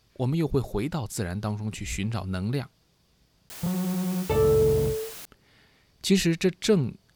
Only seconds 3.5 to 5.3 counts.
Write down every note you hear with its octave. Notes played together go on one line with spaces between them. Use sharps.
F3 F#3
F#1 C#2 A2 A4 D5